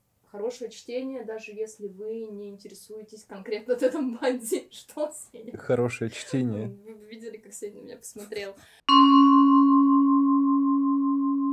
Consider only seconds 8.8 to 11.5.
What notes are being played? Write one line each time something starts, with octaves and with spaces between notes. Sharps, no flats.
C#4 C6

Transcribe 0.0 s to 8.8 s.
хорошее чтение, даже если вы не интересуетесь конкретно от этом банде. Что, Сеня? Хорошее чтение. Вы видели, как Сеня на меня посмотрел.